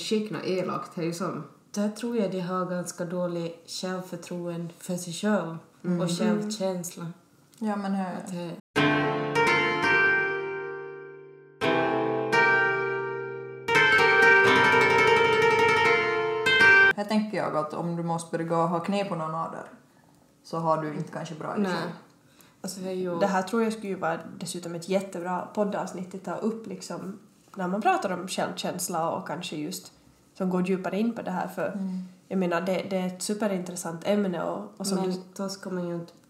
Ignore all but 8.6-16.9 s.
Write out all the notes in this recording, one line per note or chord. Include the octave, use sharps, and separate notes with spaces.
D3 F3 A3 C4
A#4
F4 A4
G4 A#4
C3 E3 A3 C4
G4 A#4
A#4
A4 C5
A4
G4 A#4
G4 A#4
C3 G3 C4 A4
A#4
A4
A#4
A4
A#4
A4
A#4
A4
A#4
A4
A#4
A4
A#4
A4
A#4
F4 A4
C5
G4 A#4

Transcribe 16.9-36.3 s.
här tänker jag att om du måste börja ha knä på någon ader så har du inte kanske bra Nej. själv. Alltså det ju... Det här tror jag skulle vara dessutom ett jättebra poddavsnitt att ta upp liksom när man pratar om självkänsla och kanske just som går djupare in på det här för jag menar det, det är ett superintressant ämne och, och som men du, då ska man ju inte...